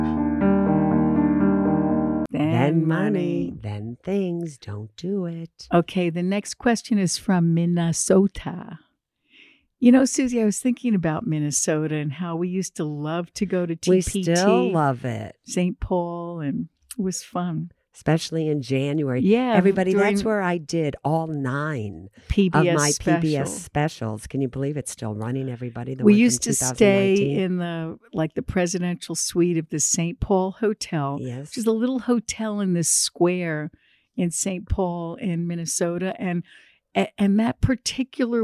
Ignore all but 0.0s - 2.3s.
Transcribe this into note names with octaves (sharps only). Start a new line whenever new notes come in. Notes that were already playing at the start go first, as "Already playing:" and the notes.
Already playing: D#2
D4
G3
D#3
D#2
D4
G3
D#3
D#2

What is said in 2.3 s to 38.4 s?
Then then, money. money, then things. Don't do it. Okay. The next question is from Minnesota. You know, Suze, I was thinking about Minnesota and how we used to love to go to TPT, We still love it, St. Paul, and it was fun. especially in January. Yeah, Everybody, that's where I did all nine PBS of my special. PBS specials. Can you believe it's still running, everybody? The we used to stay in the like the presidential suite of the St. Paul Hotel, Yes. which is a little hotel in this square in St. Paul in Minnesota, and and that particular